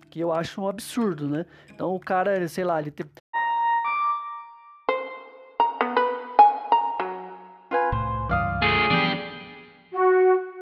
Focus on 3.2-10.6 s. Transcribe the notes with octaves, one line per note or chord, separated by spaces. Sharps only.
A#5
D6
C5
A#5
B3
B4
G#5
A#5
F#3
F4 B4 G#5
C2 A2 C5
C#2 G2 E3 D5 F5 D#6
A3 F4 G#4
E3 F3 B3 D4 G4
F#4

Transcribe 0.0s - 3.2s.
que eu acho um absurdo, né? Então o cara, sei lá, ele te...